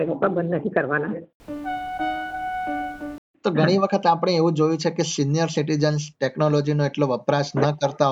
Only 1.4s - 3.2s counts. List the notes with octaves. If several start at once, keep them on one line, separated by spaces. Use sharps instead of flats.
D4
F#5
D#4 F#5
F#5
D4
D4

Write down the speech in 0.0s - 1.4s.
લોકો બંધ નથી કરવાના.